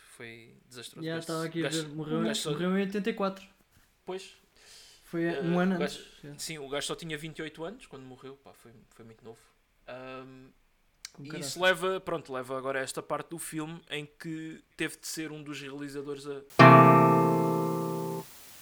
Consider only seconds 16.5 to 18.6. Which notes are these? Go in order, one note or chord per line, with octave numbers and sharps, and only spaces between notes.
C3 E3 A3 A#3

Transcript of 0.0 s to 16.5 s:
foi desastroso. Já estava aqui a ver. Morreu, o gajo só- morreu em 84. Pois, Foi Eh, um ano o antes. Yeah. sim, o gajo só tinha 28 anos quando morreu, pá, foi, foi muito novo. Com e isso leva, pronto, leva agora a esta parte do filme em que teve de ser um dos realizadores a,